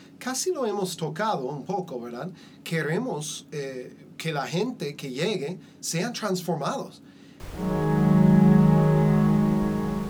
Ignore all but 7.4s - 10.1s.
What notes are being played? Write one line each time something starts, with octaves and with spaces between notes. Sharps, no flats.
D#3 F#3 G#3